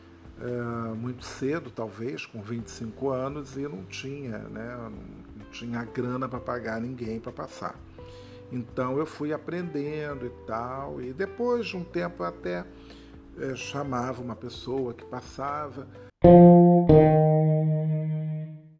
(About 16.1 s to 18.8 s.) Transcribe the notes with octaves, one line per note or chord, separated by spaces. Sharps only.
F3
D#3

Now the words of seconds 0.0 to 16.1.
é, muito cedo, talvez, com 25 anos, e não tinha, né? não tinha grana para pagar ninguém para passar. Então eu fui aprendendo e tal, e depois de um tempo até é, chamava uma pessoa que passava.